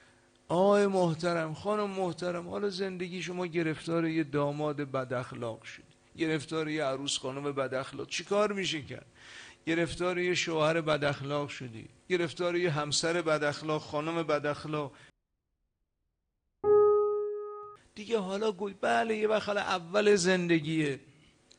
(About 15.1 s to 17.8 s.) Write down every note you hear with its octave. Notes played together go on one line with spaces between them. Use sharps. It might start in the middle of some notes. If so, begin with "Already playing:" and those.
G#4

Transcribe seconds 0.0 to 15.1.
آقای محترم خانم محترم حالا زندگی شما گرفتار یه داماد بد اخلاق شد. گرفتار یه عروس خانم بد اخلاق. چیکار میشه کرد گرفتار یه شوهر بد اخلاق شدی. گرفتار یه همسر بد اخلاق خانم بد اخلاق.